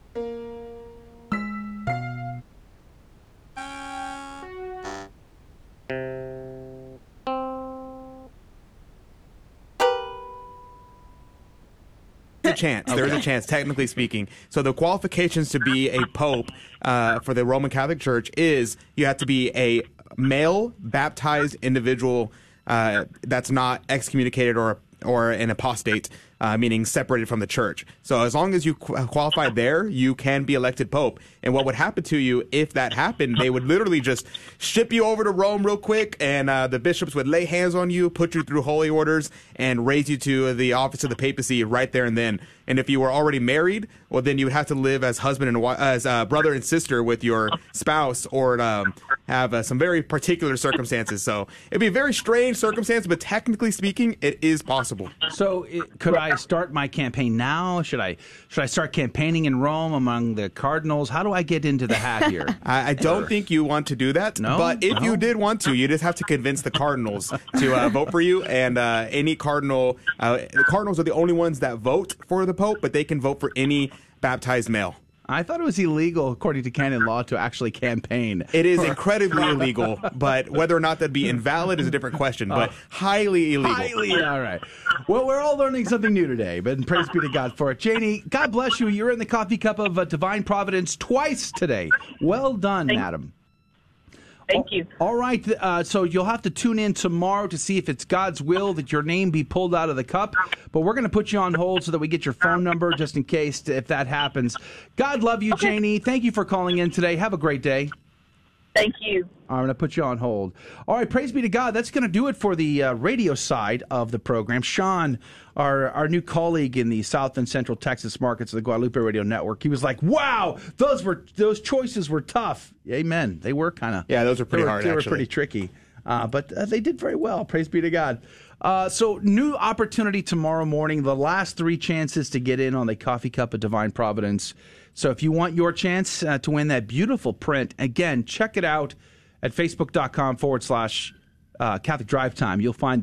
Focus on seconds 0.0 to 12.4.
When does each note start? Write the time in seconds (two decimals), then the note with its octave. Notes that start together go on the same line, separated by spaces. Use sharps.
0.15 A#3
1.32 G#3 E6 B6
1.87 B2 F5 C7
3.57 C#4 G5
4.42 F#4
4.84 G2
5.90 C3
7.27 C4
9.80 G4 A#4 B4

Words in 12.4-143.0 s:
a chance. There is a chance, technically speaking. So the qualifications to be a pope uh, for the Roman Catholic Church is you have to be a male baptized individual uh, that's not excommunicated or or an apostate, uh, meaning separated from the church. So as long as you qu- qualify there, you can be elected pope. And what would happen to you if that happened? They would literally just ship you over to Rome real quick, and uh, the bishops would lay hands on you, put you through holy orders, and raise you to the office of the papacy right there and then. And if you were already married, well, then you would have to live as husband and as uh, brother and sister with your spouse, or um, have uh, some very particular circumstances. So it'd be a very strange circumstance, but technically speaking, it is possible. So, it, could I start my campaign now? Should I should I start campaigning in Rome among the cardinals? How do I get into the hat here? I, I don't think you want to do that. No? But if No? you did want to, you just have to convince the Cardinals to uh, vote for you. And uh, any Cardinal, uh, the Cardinals are the only ones that vote for the Pope, but they can vote for any baptized male. I thought it was illegal, according to canon law, to actually campaign. It is incredibly illegal, but whether or not that'd be invalid is a different question. But highly illegal. Highly, all right. Well, we're all learning something new today, but praise be to God for it. Janie, God bless you. You're in the coffee cup of uh, divine providence twice today. Well done, madam. Thank you. All right. Uh, so you'll have to tune in tomorrow to see if it's God's will that your name be pulled out of the cup. But we're going to put you on hold so that we get your phone number just in case if that happens. God love you, Janie. Thank you for calling in today. Have a great day. Thank you. I'm going to put you on hold. All right, praise be to God. That's going to do it for the uh, radio side of the program. Sean, our our new colleague in the South and Central Texas markets of the Guadalupe Radio Network, he was like, "Wow, those were those choices were tough." Amen. They were kind of Yeah, those were pretty they were, hard, They were pretty tricky, uh, but uh, they did very well. Praise be to God. Uh, so, new opportunity tomorrow morning. The last three chances to get in on the Coffee Cup of Divine Providence. So, if you want your chance uh, to win that beautiful print, again, check it out at facebook.com forward slash uh, Catholic Drive Time. You'll find